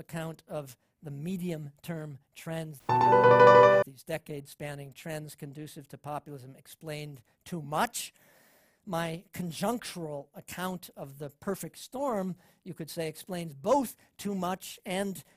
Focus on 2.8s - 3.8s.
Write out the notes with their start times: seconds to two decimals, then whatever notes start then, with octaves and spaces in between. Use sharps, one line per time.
2.89 B2 A5
3.01 A5
3.06 G3
3.12 B4
3.24 B2 B4
3.31 D5
3.40 G3 B4
3.47 D5
3.55 G3 B4
3.63 D5